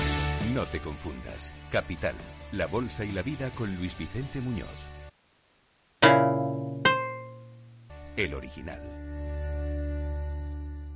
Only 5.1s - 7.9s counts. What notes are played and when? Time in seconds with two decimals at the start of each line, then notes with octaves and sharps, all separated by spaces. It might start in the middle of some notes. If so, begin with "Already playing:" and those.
6.02 A#2 C#3 E4 F5
6.85 C5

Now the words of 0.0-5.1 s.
No te confundas. Capital, la bolsa y la vida con Luis Vicente Muñoz,